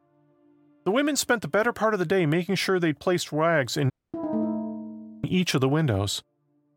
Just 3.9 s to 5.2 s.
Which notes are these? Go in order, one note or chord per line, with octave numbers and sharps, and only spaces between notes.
E4
D#4
A3
E4